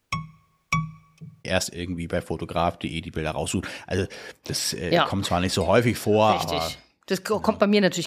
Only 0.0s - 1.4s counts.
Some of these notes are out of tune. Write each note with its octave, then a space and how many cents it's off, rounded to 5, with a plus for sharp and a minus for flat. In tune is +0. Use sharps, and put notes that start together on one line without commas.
C#6 -5
C#6 +35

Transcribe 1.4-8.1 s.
erst irgendwie bei fotograf.de die Bilder raussuchen. Also das äh, ja. kommt zwar nicht so häufig vor, Richtig. Richtig. Das kommt bei mir natürlich